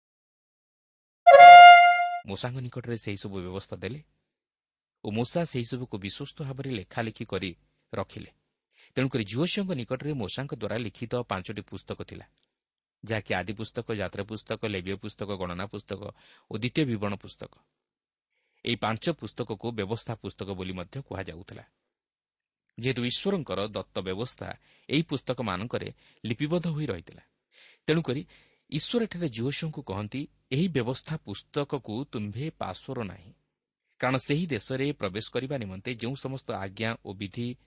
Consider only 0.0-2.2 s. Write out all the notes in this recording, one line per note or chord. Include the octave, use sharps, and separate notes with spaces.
F5
C#5
F5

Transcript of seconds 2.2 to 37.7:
ମୂଷାଙ୍କ ନିକଟରେ ସେହିସବୁ ବ୍ୟବସ୍ଥା ଦେଲେ ଓ ମୂଷା ସେହିସବୁକୁ ବିଶ୍ୱସ୍ତ ଭାବରେ ଲେଖାଲେଖି କରି ରଖିଲେ। ତେଣୁକରି ଝିଅଶିଅଙ୍କ ନିକଟରେ ମୂଷାଙ୍କ ଦ୍ୱାରା ଲିଖିତ ପାଞ୍ଚଟି ପୁସ୍ତକ ଥିଲା ଯାହାକି ଆଦି ପୁସ୍ତକ ଯାତ୍ରା ପୁସ୍ତକ ଲେବିୟ ପୁସ୍ତକ ଗଣନା ପୁସ୍ତକ ଓ ଦ୍ୱିତୀୟ ବିବରଣ ପୁସ୍ତକ। ଏହି ପାଞ୍ଚ ପୁସ୍ତକକୁ ବ୍ୟବସ୍ଥା ପୁସ୍ତକ ବୋଲି ମଧ୍ୟ କୁହାଯାଉଥିଲା। ଯେହେତୁ ଈଶ୍ୱରଙ୍କର ଦତ୍ତ ବ୍ୟବସ୍ଥା ଏହି ପୁସ୍ତକମାନଙ୍କରେ ଲିପିବଦ୍ଧ ହୋଇ ରହିଥିଲା ତେଣୁକରି ଈଶ୍ୱର ଏଠାରେ ଜୁଅଶଙ୍କୁ କହନ୍ତି ଏହି ବ୍ୟବସ୍ଥା ପୁସ୍ତକକୁ ତୁମ୍ଭେ ପାଶ୍ୱର ନାହିଁ। କାରଣ ସେହି ଦେଶରେ ପ୍ରବେଶ କରିବା ନିମନ୍ତେ ଯେଉଁ ସମସ୍ତ ଆଜ୍ଞା ଓ ବିଧି